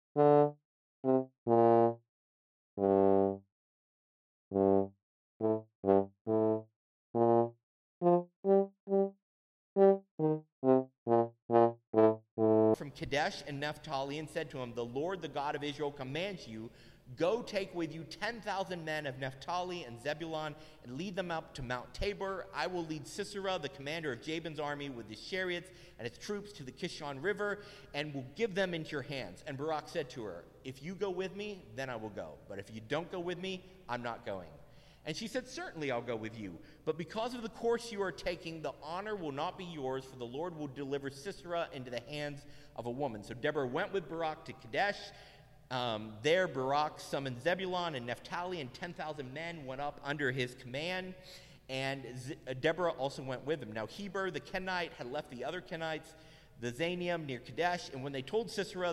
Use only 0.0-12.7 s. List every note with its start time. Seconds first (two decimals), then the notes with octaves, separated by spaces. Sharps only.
0.16 D3
1.04 C3
1.48 A#2
2.78 G2
4.53 G2
5.40 A2
5.84 G2
6.27 A2
7.15 A#2
8.02 F3
8.46 G3
8.89 G3
9.77 G3
10.19 D#3
10.63 C3
11.07 A#2
11.51 A#2
11.94 A2
12.38 A2